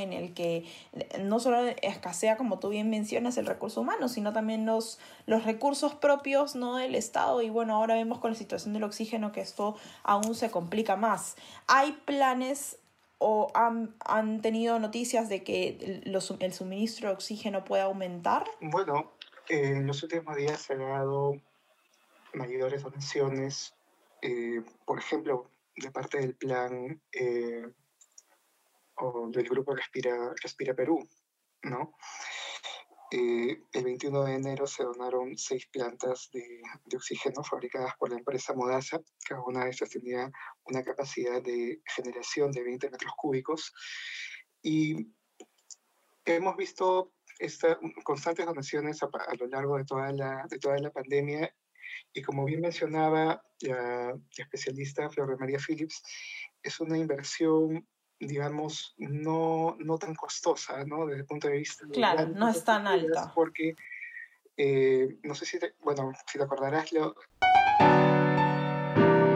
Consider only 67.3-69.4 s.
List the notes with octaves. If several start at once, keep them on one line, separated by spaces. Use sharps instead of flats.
F#5
G5
G#5
D3 F#3 B3 D4 A5
A5
C3 E3 G3 A#3 D4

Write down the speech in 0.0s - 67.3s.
en el que no solo escasea, como tú bien mencionas, el recurso humano, sino también los, los recursos propios ¿no? del Estado. Y bueno, ahora vemos con la situación del oxígeno que esto aún se complica más. ¿Hay planes o han, han, tenido noticias de que los, el suministro de oxígeno puede aumentar? Bueno, en los últimos días se han dado mayores donaciones, eh, por ejemplo, de parte del plan eh, o del grupo Respira, Respira Perú, ¿no? Eh, el 21 de enero se donaron seis plantas de, de, oxígeno fabricadas por la empresa Modasa. Cada una de estas tenía una capacidad de generación de 20 metros cúbicos. Y hemos visto estas constantes donaciones a, lo largo de toda, la, de toda la pandemia y como bien mencionaba la, especialista Flor María Phillips, es una inversión, digamos, no, no tan costosa, ¿no? Desde el punto de vista... Claro, no es tan alta. Porque, eh, no sé si te, bueno, si te acordarás, lo,